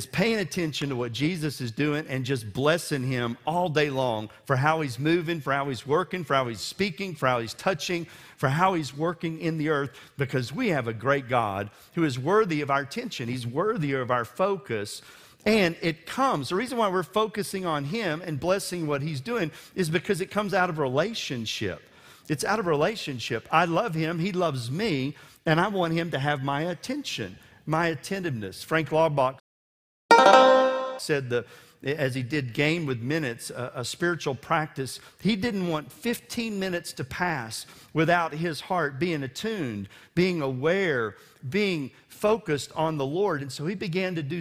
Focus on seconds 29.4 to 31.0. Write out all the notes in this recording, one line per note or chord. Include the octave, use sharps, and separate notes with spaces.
A#4
C4
G3
C4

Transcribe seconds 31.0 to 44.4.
said that as he did game with minutes, a, a, spiritual practice, he didn't want 15 minutes to pass without his heart being attuned, being aware, being focused on the Lord. And so he began to do